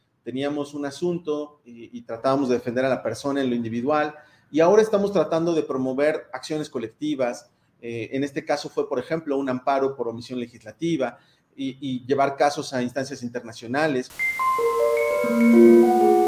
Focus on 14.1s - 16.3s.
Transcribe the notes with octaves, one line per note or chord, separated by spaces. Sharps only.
C7
C6
A#4
D5
C#7
B4
A#3
C#7
F4
A3
F#5
G#4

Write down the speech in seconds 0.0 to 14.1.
Teníamos un asunto y, tratábamos de defender a la persona en lo individual y ahora estamos tratando de promover acciones colectivas. Eh, en este caso fue, por ejemplo, un amparo por omisión legislativa y, y, llevar casos a instancias internacionales.